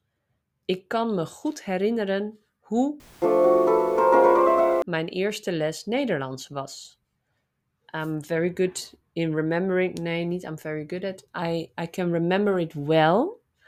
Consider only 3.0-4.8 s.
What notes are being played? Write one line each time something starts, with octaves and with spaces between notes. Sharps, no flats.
F3 A3 D4
F#4
A4 B4
A#4 C5
G#3 C#4 F4 A#4 C5
B4 C#5
C5 D5
D5 E5
E5 F#5